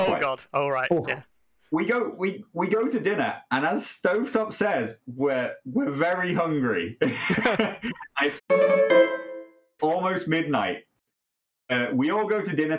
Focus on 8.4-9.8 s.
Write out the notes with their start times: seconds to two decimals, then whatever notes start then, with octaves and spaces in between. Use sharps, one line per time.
8.50 A4 C#5
8.61 D5
8.69 A4 C#5
8.90 E4 C5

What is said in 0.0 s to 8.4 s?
oh quite. god. All right. Oh. Yeah. we go we we go to dinner and as stovetop says we're we're very hungry it's